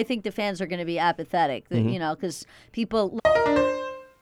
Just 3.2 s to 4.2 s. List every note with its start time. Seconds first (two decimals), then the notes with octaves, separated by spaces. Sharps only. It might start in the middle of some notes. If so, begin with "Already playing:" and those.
3.25 D#5
3.35 A#4
3.46 D4
3.56 C5